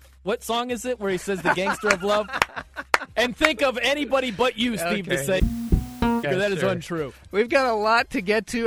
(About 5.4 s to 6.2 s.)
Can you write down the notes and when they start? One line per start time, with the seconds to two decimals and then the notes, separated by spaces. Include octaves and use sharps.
5.41 A#3
5.72 B3
6.02 A#3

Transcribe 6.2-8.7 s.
yeah, that is sure. untrue. We've got a lot to get to.